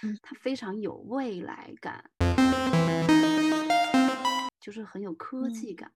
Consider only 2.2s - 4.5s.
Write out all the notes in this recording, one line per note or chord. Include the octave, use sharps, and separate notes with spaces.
F2
C4
E3
D#4
F5
C4
B5